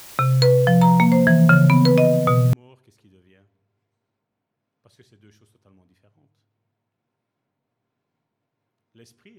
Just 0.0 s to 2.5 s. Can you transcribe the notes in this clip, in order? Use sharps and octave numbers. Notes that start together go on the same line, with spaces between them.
C3
B4
F3
A#5
A#3
C5
E3
C#3
B3
B4
D#5
B2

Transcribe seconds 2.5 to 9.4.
mort, qu'est-ce qu'il devient? Parce que c'est deux choses totalement différentes. L'esprit